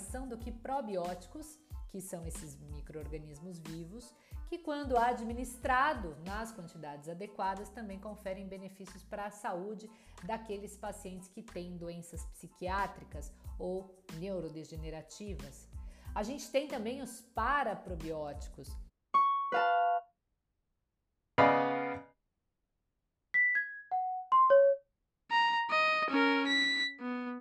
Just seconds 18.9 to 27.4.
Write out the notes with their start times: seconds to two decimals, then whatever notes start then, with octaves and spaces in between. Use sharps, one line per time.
19.14 C#6
19.52 B4 F5 A5
21.38 C#3 B3 D5 D#5 F5 B5
23.34 B6
23.55 G#6
23.92 F#5
24.32 C6
24.50 C#5
25.31 A#5
25.69 D#5
26.10 C#4 A#4
26.47 B6
27.00 B3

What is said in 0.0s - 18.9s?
são do que probióticos, que são esses micro-organismos vivos, que quando administrado nas quantidades adequadas também conferem benefícios para a saúde daqueles pacientes que têm doenças psiquiátricas ou neurodegenerativas. A gente tem também os paraprobióticos,